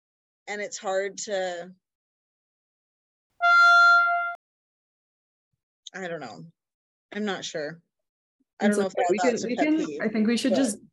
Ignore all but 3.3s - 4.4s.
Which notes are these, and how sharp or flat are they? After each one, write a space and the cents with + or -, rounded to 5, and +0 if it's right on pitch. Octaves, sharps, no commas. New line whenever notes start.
F5 -15